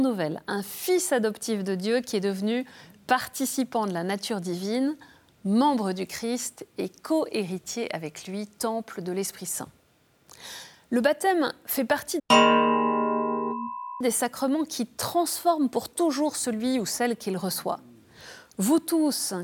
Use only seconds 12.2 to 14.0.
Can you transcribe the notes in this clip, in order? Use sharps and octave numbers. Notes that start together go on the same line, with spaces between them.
D#3 G3 G#3 A#3 B5 C6 E7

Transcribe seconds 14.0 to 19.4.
des sacrements qui transforment pour toujours celui ou celle qu'il reçoit. Vous tous,